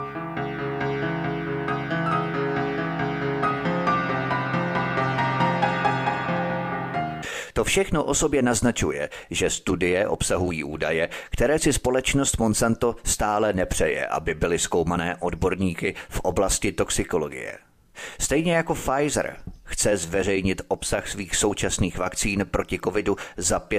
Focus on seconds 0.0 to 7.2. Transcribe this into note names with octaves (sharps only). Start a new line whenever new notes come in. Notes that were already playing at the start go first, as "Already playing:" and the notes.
Already playing: C#2 D6
E3
C#2
C#3
C#2
E3
C#2
C#3
C#2 D#6
E3
E6
C#2 D#6
C#3
C#2
E3
C#2
C#3
C2 D#6
F3
C2 D6
C3
C2 B5
F3
C2 B5
C3
C2 A#5
F3 A#5
C2 G#5
C3 G#5
C2 G#5
F3
G5
C2
C3
D#2 F5